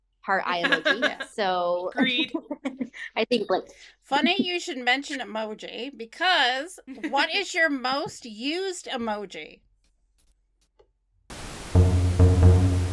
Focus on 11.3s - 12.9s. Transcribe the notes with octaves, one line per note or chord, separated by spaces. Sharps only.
F#2
F#2
F#2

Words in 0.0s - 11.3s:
heart eye emoji. So agreed. I think Blake. Funny you should mention emoji because what is your most used emoji?